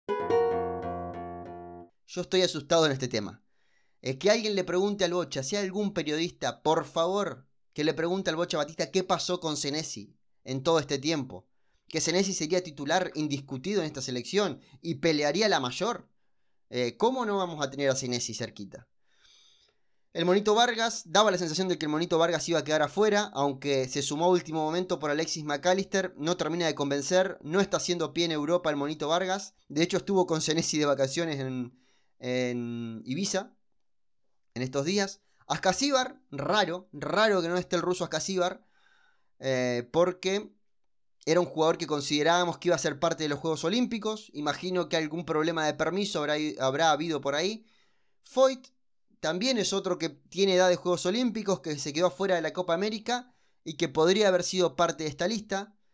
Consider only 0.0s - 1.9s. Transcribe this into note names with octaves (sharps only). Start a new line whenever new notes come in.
G#4 B4
F2
F#4 A#4
F2
F2
F2
F2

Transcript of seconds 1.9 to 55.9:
Yo estoy asustado en este tema. Es que alguien le pregunte al Bocha, si hay algún periodista, por favor, que le pregunte al Bocha Batista qué pasó con Senesi en todo este tiempo que Senesi sería titular indiscutido en esta selección y pelearía la mayor. Eh, ¿Cómo no vamos a tener a Senesi cerquita? El Monito Vargas daba la sensación de que el Monito Vargas iba a quedar afuera, aunque se sumó a último momento por Alexis McAllister, no termina de convencer, no está haciendo pie en Europa el Monito Vargas, de hecho estuvo con Senesi de vacaciones en, Ibiza en estos días. Ascasíbar, raro, raro que no esté el ruso Ascasíbar, eh, porque era un jugador que considerábamos que iba a ser parte de los Juegos Olímpicos, imagino que algún problema de permiso habrá, habido por ahí. Foyt también es otro que tiene edad de Juegos Olímpicos, que se quedó fuera de la Copa América y que podría haber sido parte de esta lista.